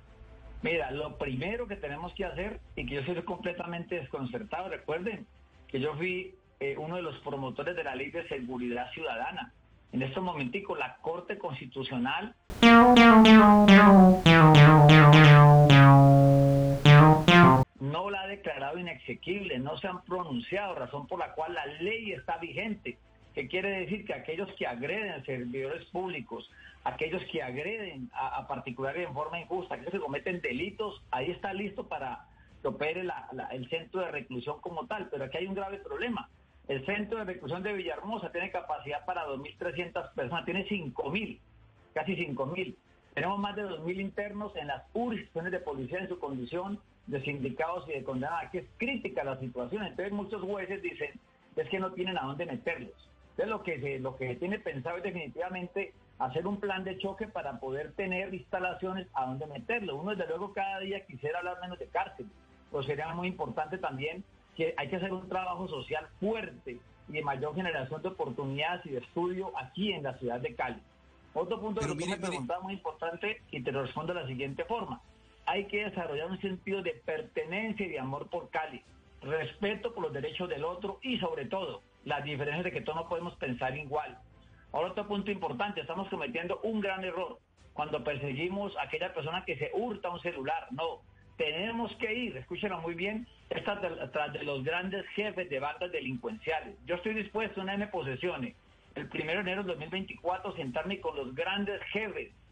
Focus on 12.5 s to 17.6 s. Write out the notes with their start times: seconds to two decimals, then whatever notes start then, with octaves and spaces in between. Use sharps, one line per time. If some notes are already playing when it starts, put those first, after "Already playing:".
12.63 A#3
12.81 B3
12.96 A#3
13.11 A3
13.25 A3
13.39 G#3
13.68 G3
13.77 G#3
13.86 G3
13.97 F#3
14.26 E3
14.41 D#3
14.54 D3
14.66 D#3
14.78 D3
14.89 D#3
15.01 D3
15.13 D#3
15.24 D3
15.70 C#3
16.85 D3
17.00 D#3
17.28 F3
17.43 C3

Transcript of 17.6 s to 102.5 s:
no la ha declarado inexequible, no se han pronunciado, razón por la cual la ley está vigente. ¿Qué quiere decir? Que aquellos que agreden a servidores públicos, aquellos que agreden a, particulares en forma injusta, aquellos que cometen delitos, ahí está listo para que opere el centro de reclusión como tal. Pero aquí hay un grave problema. El centro de reclusión de Villahermosa tiene capacidad para 2.300 personas, tiene 5.000, casi 5.000. Tenemos más de 2.000 internos en las jurisdicciones de policía en su condición de sindicados y de condenados. Aquí es crítica la situación. Entonces muchos jueces dicen es que no tienen a dónde meterlos. Entonces lo que se, lo que tiene pensado es definitivamente hacer un plan de choque para poder tener instalaciones a dónde meterlos. Uno desde luego cada día quisiera hablar menos de cárcel, pero sería muy importante también que hay que hacer un trabajo social fuerte y de mayor generación de oportunidades y de estudio aquí en la ciudad de Cali. Otro punto que me preguntaba muy importante y te lo respondo de la siguiente forma. Hay que desarrollar un sentido de pertenencia y de amor por Cali, respeto por los derechos del otro y sobre todo las diferencias de que todos no podemos pensar igual. Ahora otro punto importante, estamos cometiendo un gran error cuando perseguimos a aquella persona que se hurta un celular. No, tenemos que ir, escúchenlo muy bien, tras de los grandes jefes de bandas delincuenciales. Yo estoy dispuesto, una me posesione, el primero de enero de 2024, sentarme con los grandes jefes